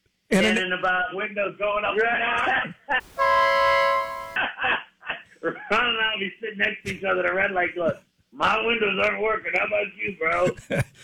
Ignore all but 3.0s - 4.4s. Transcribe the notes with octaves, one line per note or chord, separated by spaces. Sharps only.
C#5 E5 B5 C6